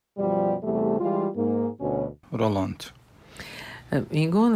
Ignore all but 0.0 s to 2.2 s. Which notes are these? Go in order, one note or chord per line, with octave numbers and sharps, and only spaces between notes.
F#2 B2 F3 G3
E2 C3 G3 A3
E3 G3 G#3 F4
G#2 A#3
D2 B2 C#4